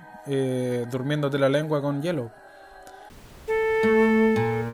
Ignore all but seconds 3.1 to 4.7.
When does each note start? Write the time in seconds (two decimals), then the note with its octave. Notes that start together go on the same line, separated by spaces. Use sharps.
3.48 A4
3.83 A3
4.36 A#2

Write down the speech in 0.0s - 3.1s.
eh, durmiéndote la lengua con hielo.